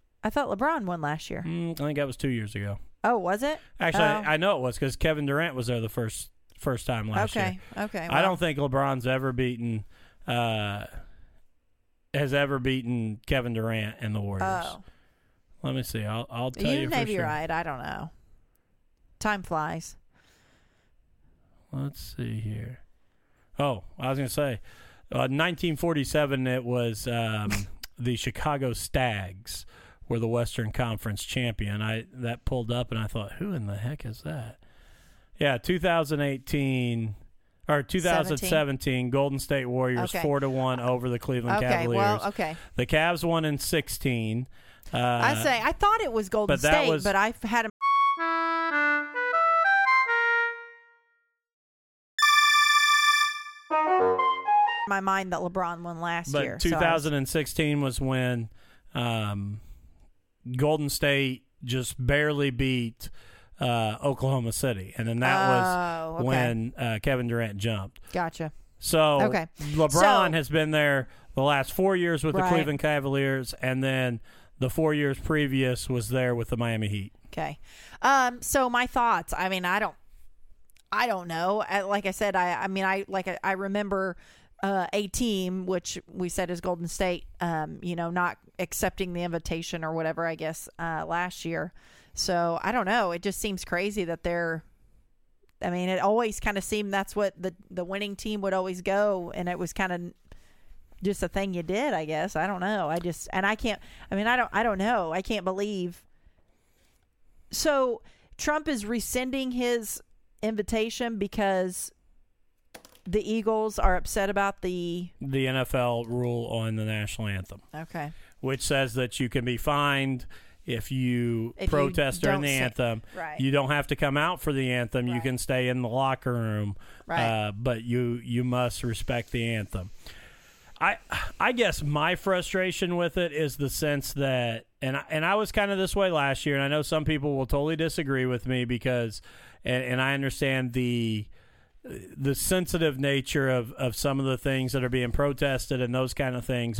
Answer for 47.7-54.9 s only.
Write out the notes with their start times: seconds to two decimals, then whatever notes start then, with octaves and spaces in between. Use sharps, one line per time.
47.82 C#6
48.19 E4
48.71 D4
49.15 B4
49.33 E5
49.65 G5
49.86 C6
50.08 A#4
52.18 D6 A6
53.71 D#4
53.87 F#4
53.99 F#2
54.19 C6
54.46 G#5
54.67 A#5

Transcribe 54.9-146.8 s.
my mind that LeBron won last but year. so was- 2016 was when um, Golden State just barely beat uh, Oklahoma City, and then that Oh, was okay. when uh, Kevin Durant jumped. gotcha. So Okay. LeBron So- has been there the last four years with the Cleveland Cavaliers, and then the four years previous was there with the Miami Heat. Okay. Um. So my thoughts. I mean, I don't. I don't know. I, like I said, I. I mean, I like. I, I remember uh, a team which we said is Golden State. Um. You know, not accepting the invitation or whatever. I guess uh, last year. So I don't know. It just seems crazy that they're. I mean, it always kind of seemed that's what the the winning team would always go, and it was kind of just a thing you did. I guess I don't know. I just and I can't. I mean, I don't. I don't know. I can't believe so Trump is rescinding his invitation because the Eagles are upset about the The NFL rule on the national anthem. okay. which says that you can be fined if you If you protest during the say- anthem. right. You don't have to come out for the anthem. You can stay in the locker room, Right. uh, but you you must respect the anthem. I I guess my frustration with it is the sense that and I, and I was kind of this way last year, and I know some people will totally disagree with me because, and, and I understand the the sensitive nature of, of some of the things that are being protested and those kind of things.